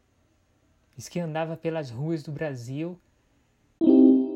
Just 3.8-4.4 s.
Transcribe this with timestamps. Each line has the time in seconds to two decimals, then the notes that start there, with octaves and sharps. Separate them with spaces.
3.81 E4
3.84 D#4
3.87 C4
3.89 G4